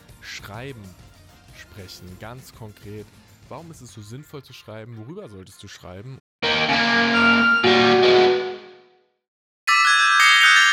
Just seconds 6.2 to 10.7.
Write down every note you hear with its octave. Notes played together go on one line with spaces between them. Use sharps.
D#3 A#3
C#3 A#3
F6
A#2 G3 F#4
G#3 B3
D6 E6 A6 B6 D#7
F#6 G#6
G6
D#6 G#6 A#6 C7 C#7 G7
D#6 F#6 G6 A#6 C#7 F7
A6 G7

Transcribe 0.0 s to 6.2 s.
Schreiben sprechen. Ganz konkret. Warum ist es so sinnvoll zu schreiben? Worüber solltest du schreiben?